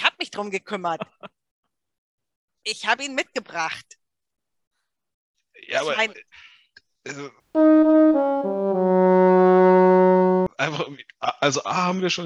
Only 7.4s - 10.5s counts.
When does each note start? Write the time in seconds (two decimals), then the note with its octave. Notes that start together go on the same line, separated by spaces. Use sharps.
7.56 D#4
7.85 D#4
8.14 C#4
8.44 G3
8.73 F#3